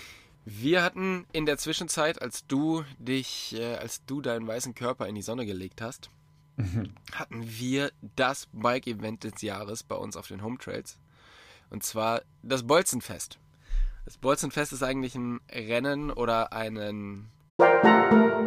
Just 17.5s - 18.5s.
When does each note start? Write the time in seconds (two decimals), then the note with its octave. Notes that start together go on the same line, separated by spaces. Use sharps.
17.59 F4 A#4 C5 D5 F5 G5
17.83 A3 F4 G4 A4 F#5 A#5
18.11 A3 A#4